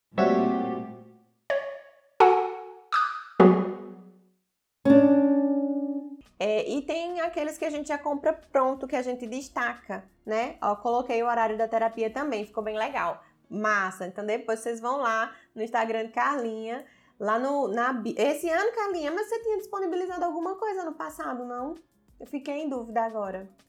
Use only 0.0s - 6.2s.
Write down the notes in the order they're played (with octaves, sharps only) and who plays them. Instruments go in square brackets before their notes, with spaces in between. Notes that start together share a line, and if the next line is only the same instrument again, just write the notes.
[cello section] A#2 A3 G4 [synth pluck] G3 C#5 E5 [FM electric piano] C4 F#4
[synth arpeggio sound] C#5
F#4 A4 F#5 G#5
D6 D#6 F#6
F#3 G3 B3 F#4 G#4
[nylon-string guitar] C#4 D4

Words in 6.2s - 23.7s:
É, e tem aqueles que a gente já compra pronto, que a gente destaca, né? Ó, coloquei o horário da terapia também, ficou bem legal. Massa. Então depois vocês vão lá no Instagram de Carlinha, lá no na esse ano Carlinha, mas você tinha disponibilizado alguma coisa no passado, não? Eu fiquei em dúvida agora.